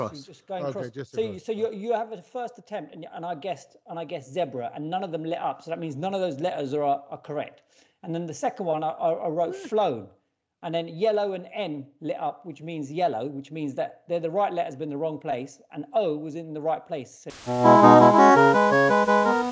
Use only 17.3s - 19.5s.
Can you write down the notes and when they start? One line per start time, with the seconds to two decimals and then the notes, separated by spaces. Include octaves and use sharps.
17.47 B2
17.64 G#3 E4
17.82 B2 D#4
18.00 G#3 E4
18.13 E4
18.18 C#4 F#4
18.36 C#3 A#4
18.54 G#3 B4
18.72 C#3 C#5
18.89 G#3 B4
19.07 G#3 B4
19.25 B3 A#4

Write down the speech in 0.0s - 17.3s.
across. You're just going Okay, across. just so, you, so you you have a first attempt, and, and I guessed and I guessed zebra, and none of them lit up. So that means none of those letters are are correct. And then the second one, I, I, I wrote flown, and then yellow and N lit up, which means yellow, which means that they're the right letters, but in the wrong place, and O was in the right place, so